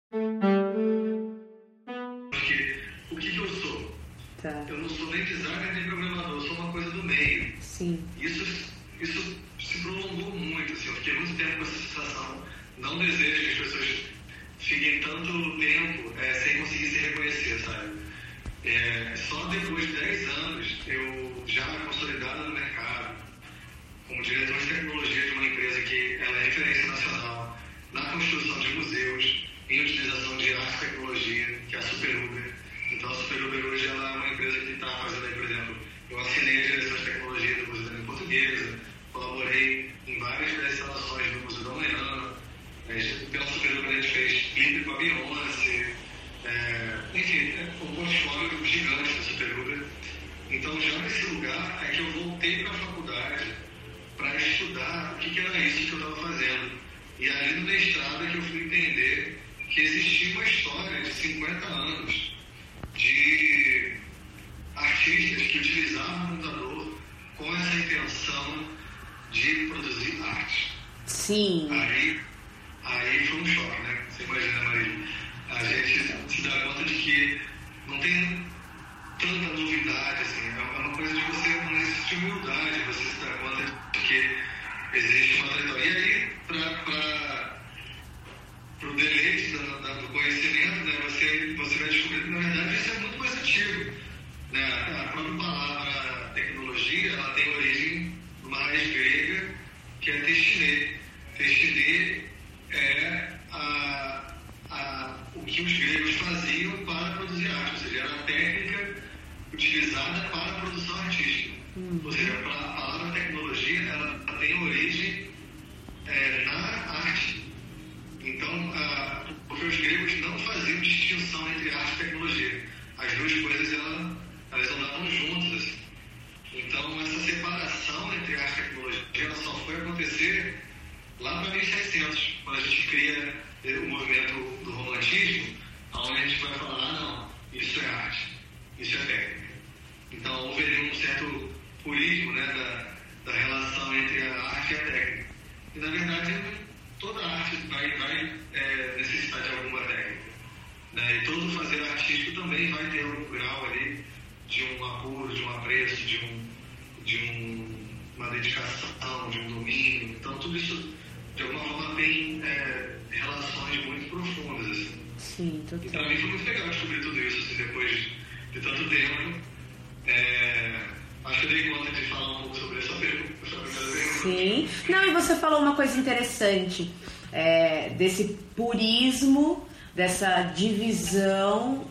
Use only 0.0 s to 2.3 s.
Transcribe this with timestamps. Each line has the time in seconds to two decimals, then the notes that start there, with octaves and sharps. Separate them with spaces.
0.13 A3
0.42 G3
0.71 A3
1.88 B3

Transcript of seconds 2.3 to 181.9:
de que o que, que eu sou? Tá. Eu não sou nem designer nem programador, eu sou uma coisa do meio. Sim. Isso, isso se prolongou muito, assim, eu fiquei muito tempo com essa sensação não desejo que as pessoas fiquem tanto tempo é, sem conseguir se reconhecer, sabe? É, só depois de 10 anos, eu já consolidado no mercado, como diretor de tecnologia de uma empresa que ela é referência nacional na construção de museus, em utilização de arte e tecnologia, que é a Super Uber. Então, a Super Uber hoje ela é uma empresa que está fazendo aí, por exemplo, eu assinei a direção de tecnologia do Museu da Língua Portuguesa, colaborei em várias das instalações do Museu da Manhã, pela Superliga a gente fez clipe com a Beyoncé, é, enfim, é um portfólio gigante da Superliga. Então, já nesse lugar é que eu voltei para a faculdade para estudar o que, que era isso que eu estava fazendo. E ali no mestrado é que eu fui entender que existia uma história de 50 anos de artistas que utilizavam o computador com essa intenção de produzir arte. Sim. Aí Aí foi um choque, né? Você imagina, Maria? A gente se dá conta de que não tem tanta novidade, assim. É uma coisa de você, não existe humildade, você se dá conta muito profundas. Assim. Sim, total. E para mim foi muito legal descobrir tudo isso assim, depois de tanto tempo. É, acho que dei conta de falar um pouco sobre essa pergunta. Sim. Não, e você falou uma coisa interessante é, desse purismo, dessa divisão